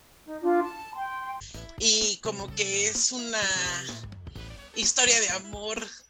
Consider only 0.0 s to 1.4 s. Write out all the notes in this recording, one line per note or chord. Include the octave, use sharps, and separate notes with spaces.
D#4
D4 F4
A5
G5 C6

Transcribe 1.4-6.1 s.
y como que es una historia de amor